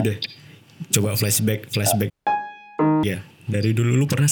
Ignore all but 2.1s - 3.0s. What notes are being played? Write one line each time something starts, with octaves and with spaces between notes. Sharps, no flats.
G#5
D#3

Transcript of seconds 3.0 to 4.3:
ya. Dari dulu lu pernah